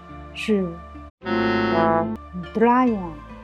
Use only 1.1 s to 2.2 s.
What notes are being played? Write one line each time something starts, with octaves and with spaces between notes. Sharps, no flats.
G#1 F#3 A3 C4 F4
E3